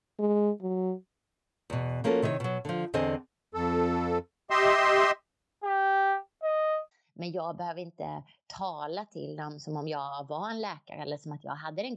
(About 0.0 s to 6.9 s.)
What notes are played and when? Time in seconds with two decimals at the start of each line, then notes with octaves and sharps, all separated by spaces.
0.19 G#3
0.61 F#3
1.70 E2 B2
2.04 F3 A#3 C#4 F#4 A4
2.22 C3 D#3 E4 A#4 C#5
2.40 B2 F#3
2.65 D3 F3
2.94 E2 D3 C4 C5 D#5 G#5
3.54 F2 A4
4.50 G4 D#5 E5 C6
5.64 G4
6.43 D#5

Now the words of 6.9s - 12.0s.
Men jag behöver inte tala till dem som om jag var en läkare eller som att jag hade den